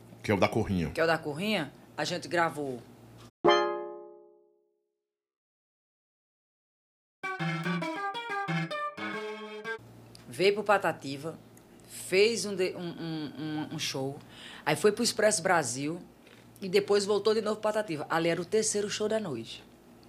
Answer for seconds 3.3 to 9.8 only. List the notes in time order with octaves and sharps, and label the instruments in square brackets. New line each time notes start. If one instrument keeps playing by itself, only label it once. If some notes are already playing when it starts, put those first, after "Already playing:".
[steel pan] F4 G#4 D5 C6
[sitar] F#4
D#3
E3
D#4
G4
A#4
G4
D#3
D5
G2
G#3
A3